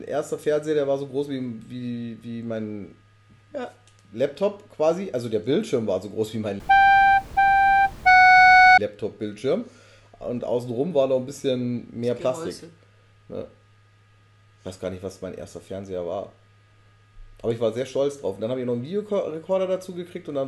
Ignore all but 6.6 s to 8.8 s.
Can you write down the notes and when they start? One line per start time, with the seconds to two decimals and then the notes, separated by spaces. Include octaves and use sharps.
6.70 G5
7.37 G5
8.06 F#5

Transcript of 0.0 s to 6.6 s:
erster Fernseher, der war so groß wie, wie, wie mein ja, Laptop quasi. Also der Bildschirm war so groß wie mein